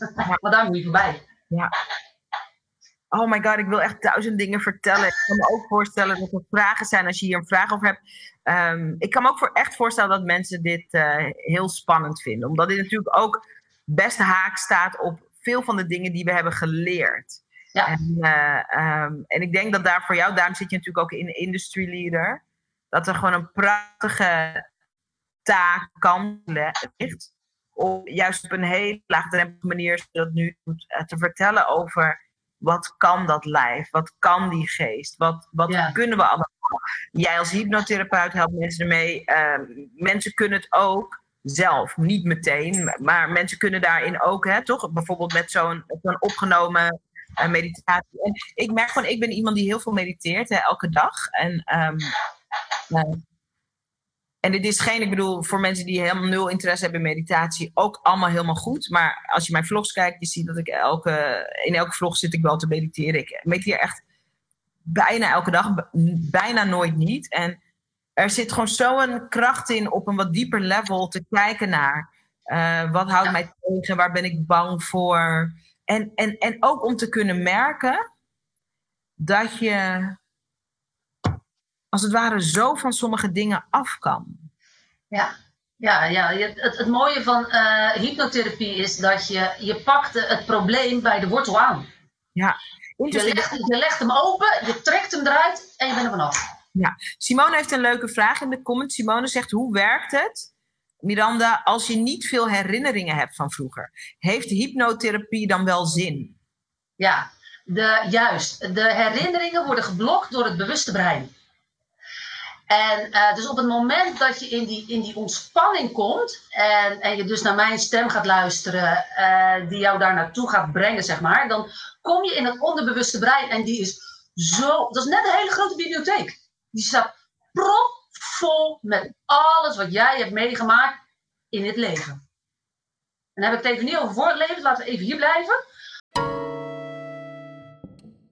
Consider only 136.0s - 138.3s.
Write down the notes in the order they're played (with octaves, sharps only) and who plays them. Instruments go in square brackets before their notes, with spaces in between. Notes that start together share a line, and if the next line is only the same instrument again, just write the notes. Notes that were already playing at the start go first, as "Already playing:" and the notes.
[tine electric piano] D3 C#4 D#4 [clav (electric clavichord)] A#4 C#5 A#5 [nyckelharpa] E5 [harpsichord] B5